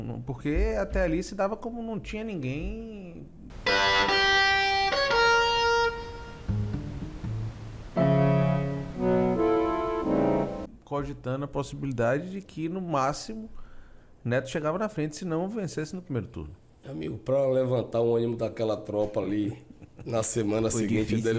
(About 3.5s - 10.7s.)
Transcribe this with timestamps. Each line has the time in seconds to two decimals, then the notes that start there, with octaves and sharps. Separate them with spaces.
3.67 G3 B4
4.09 G4
4.93 C#5
5.11 A#4
6.48 G#2
6.73 D3
7.01 D#3
7.24 A2
7.97 C#3 F3 E5
8.96 B2 F#3 B3
9.35 E4 F4 A4
10.03 C#3 E3 G3 A3 C4 D#4